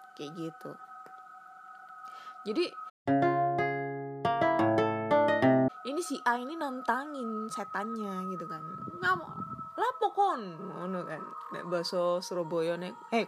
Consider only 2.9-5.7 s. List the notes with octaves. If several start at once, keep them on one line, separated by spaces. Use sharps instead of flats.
C#3
F4
G#4
A#3
E4
A2
A4
D4
D#5
C3